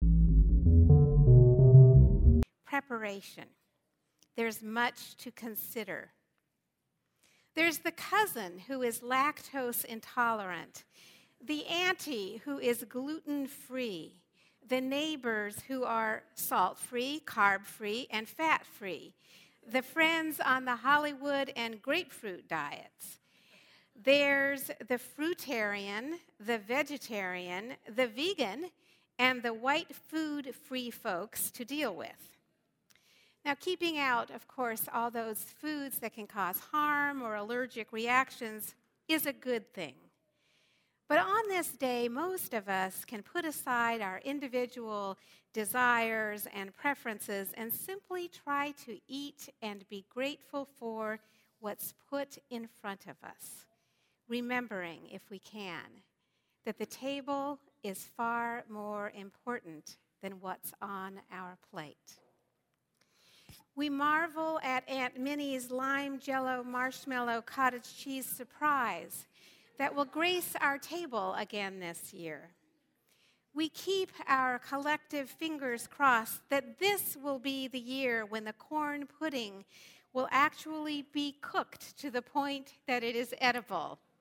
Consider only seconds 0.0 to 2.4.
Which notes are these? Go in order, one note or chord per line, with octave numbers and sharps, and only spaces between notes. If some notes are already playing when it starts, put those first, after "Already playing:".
A1
G#1
A#1
E2
D3
F#1
B2
C3
C3
C2
F1
D#2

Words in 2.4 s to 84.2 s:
preparation. There's much to consider. There's the cousin who is lactose intolerant, the auntie who is gluten free, the neighbors who are salt free, carb free, and fat free, the friends on the Hollywood and grapefruit diets there's the fruitarian, the vegetarian, the vegan, and the white food free folks to deal with. Now, keeping out, of course, all those foods that can cause harm or allergic reactions is a good thing. But on this day, most of us can put aside our individual desires and preferences and simply try to eat and be grateful for what's put in front of us remembering, if we can, that the table is far more important than what's on our plate. We marvel at Aunt Minnie's lime jello marshmallow cottage cheese surprise that will grace our table again this year. We keep our collective fingers crossed that this will be the year when the corn pudding will actually be cooked to the point that it is edible.